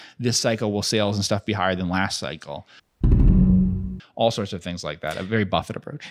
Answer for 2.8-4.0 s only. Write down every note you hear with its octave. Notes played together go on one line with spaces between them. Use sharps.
B2
C#3
C3
F#2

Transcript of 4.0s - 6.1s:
All sorts of things like that. A very Buffett approach.